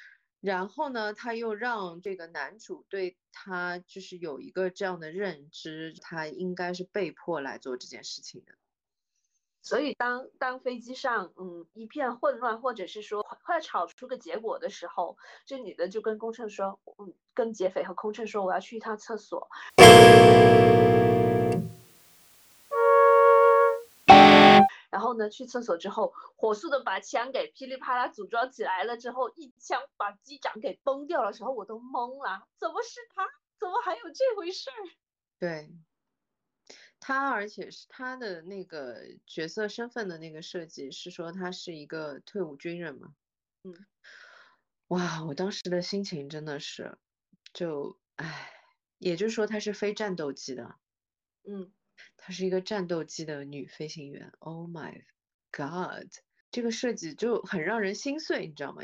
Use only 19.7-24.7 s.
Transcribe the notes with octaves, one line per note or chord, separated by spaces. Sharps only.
B1 A2 A#3 E4 C6
A#4 C#5
G#3 D4 F#4 A4 D5 G5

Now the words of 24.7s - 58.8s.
然后呢去厕所之后，火速的把枪给噼里啪啦组装起来了之后，一枪把机长给崩掉了时候，我都懵了，怎么是他？怎么还有这回事儿？对他，而且是他的那个角色身份的那个设计是说他是一个退伍军人嘛。嗯，哇，我当时的心情真的是，就唉，也就是说她是非战斗机的，嗯她是一个战斗机的女飞行员。Oh my God，这个设计就很让人心碎，你知道吗？